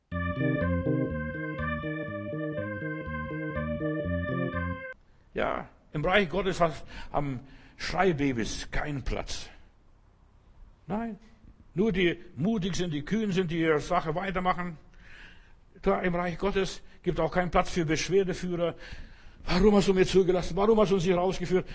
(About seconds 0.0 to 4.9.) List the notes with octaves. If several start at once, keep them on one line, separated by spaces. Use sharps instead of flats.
F2 D5
C3 D#3
F2 C5
C3 D#3
D#2
D#3
D#2 D5
D#3
G#2
D#3
G#2 C5
D#3
D#2
D#3
D#2 D5
D#3
F2
C3 F3
F2 C5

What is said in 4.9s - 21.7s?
Ja, im Reich Gottes haben Schreibabys keinen Platz. Nein. Nur die mutig sind, die kühn sind, die ihre Sache weitermachen. Da im Reich Gottes gibt auch keinen Platz für Beschwerdeführer. Warum hast du mir zugelassen? Warum hast du uns hier rausgeführt?